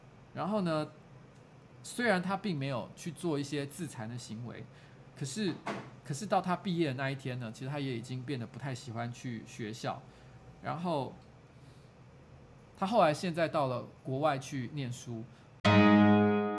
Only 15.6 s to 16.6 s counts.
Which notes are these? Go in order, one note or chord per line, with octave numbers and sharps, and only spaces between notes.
G#2 G#3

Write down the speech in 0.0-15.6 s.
然后呢，虽然他并没有去做一些自残的行为，可是，可是到他毕业的那一天呢，其实他也已经变得不太喜欢去学校，然后。他后来现在到了国外去念书，